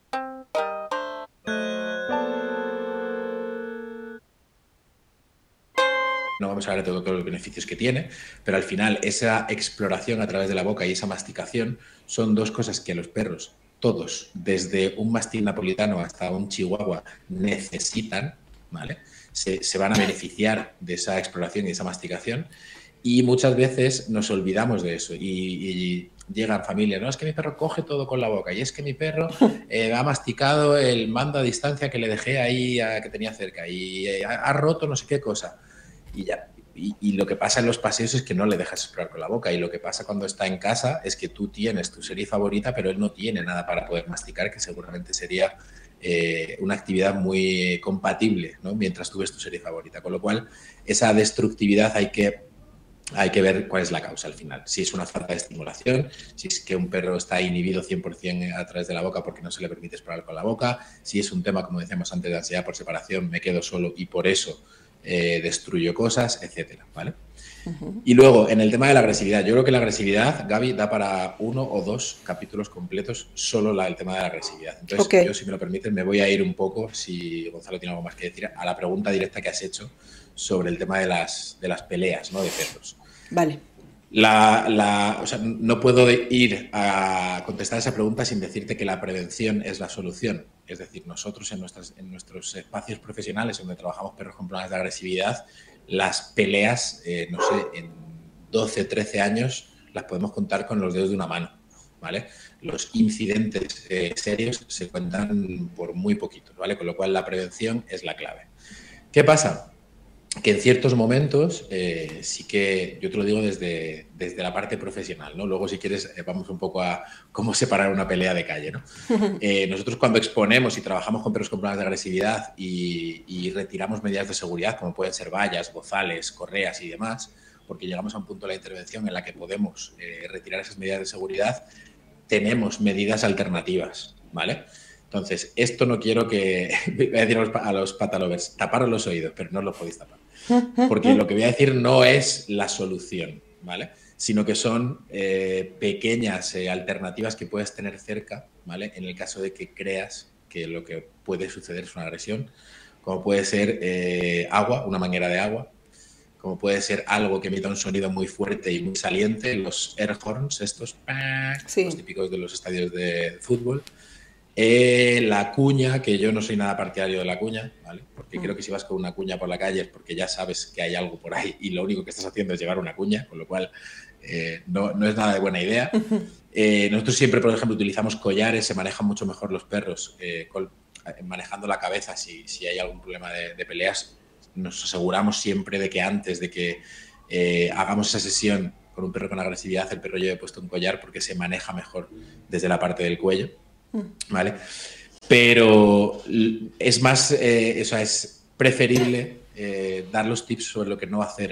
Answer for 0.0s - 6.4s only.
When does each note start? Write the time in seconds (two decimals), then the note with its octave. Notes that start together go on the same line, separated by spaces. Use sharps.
0.13 C4
0.55 G3 A#4 D#5
0.91 A3 D4 C5 A#5
1.47 F#3 A3 C5 D#5 F#6 G#6
2.09 A#3 B3 A4 D5 A5
5.78 C#4 C5 C6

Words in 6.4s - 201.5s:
No vamos a hablar de todos los beneficios que tiene, pero al final esa exploración a través de la boca y esa masticación son dos cosas que los perros, todos, desde un mastín napolitano hasta un chihuahua, necesitan, ¿vale? Se, van a beneficiar de esa exploración y esa masticación y muchas veces nos olvidamos de eso y, llegan familias, no, es que mi perro coge todo con la boca y es que mi perro eh, ha masticado el mando a distancia que le dejé ahí a, que tenía cerca y eh, ha, roto no sé qué cosa. Y ya. Y, lo que pasa en los paseos es que no le dejas explorar con la boca y lo que pasa cuando está en casa es que tú tienes tu serie favorita pero él no tiene nada para poder masticar que seguramente sería eh, una actividad muy compatible ¿no? mientras tú ves tu serie favorita. Con lo cual, esa destructividad hay que hay que ver cuál es la causa al final. Si es una falta de estimulación, si es que un perro está inhibido 100% a través de la boca porque no se le permite explorar con la boca, si es un tema, como decíamos antes, de ansiedad por separación, me quedo solo y por eso eh, destruyo cosas, etcétera, ¿vale? Y luego, en el tema de la agresividad, yo creo que la agresividad, Gaby, da para uno o dos capítulos completos solo la, el tema de la agresividad. Entonces, yo, si me lo permiten, me voy a ir un poco, si Gonzalo tiene algo más que decir, a la pregunta directa que has hecho sobre el tema de las, de las peleas ¿no? de perros. Vale. La, sea, no puedo ir a contestar esa pregunta sin decirte que la prevención es la solución. Es decir, nosotros en nuestros espacios profesionales donde trabajamos perros con problemas de agresividad, las peleas, eh, no sé, en 12, 13 años las podemos contar con los dedos de una mano. ¿vale? Los incidentes eh, serios se cuentan por muy poquitos, ¿vale? Con lo cual la prevención es la clave. ¿Qué pasa? Que en ciertos momentos eh, sí que, yo te lo digo desde, desde la parte profesional, ¿no? Luego si quieres eh, vamos un poco a cómo separar una pelea de calle, ¿no? Eh, nosotros cuando exponemos y trabajamos con perros con problemas de agresividad y, y, retiramos medidas de seguridad como pueden ser vallas, bozales, correas y demás, porque llegamos a un punto de la intervención en la que podemos retirar esas medidas de seguridad, tenemos medidas alternativas, ¿vale? Entonces, esto no quiero que, voy a decir a los, patalovers, taparos los oídos, pero no los podéis tapar. Porque lo que voy a decir no es la solución, ¿vale? Sino que son eh, pequeñas eh, alternativas que puedes tener cerca, ¿vale? En el caso de que creas que lo que puede suceder es una agresión, como puede ser eh, agua, una manguera de agua, como puede ser algo que emita un sonido muy fuerte y muy saliente, los air horns, estos, los típicos de los estadios de fútbol, eh, la cuña, que yo no soy nada partidario de la cuña, ¿vale? Porque creo que si vas con una cuña por la calle es porque ya sabes que hay algo por ahí y lo único que estás haciendo es llevar una cuña, con lo cual eh, no, es nada de buena idea. Eh, nosotros siempre, por ejemplo, utilizamos collares, se manejan mucho mejor los perros manejando la cabeza si, hay algún problema de, de, peleas. Nos aseguramos siempre de que antes de que hagamos esa sesión con un perro con agresividad, el perro lleve puesto un collar porque se maneja mejor desde la parte del cuello. ¿Vale? Pero es más, eh, eso es preferible eh, dar los tips sobre lo que no hacer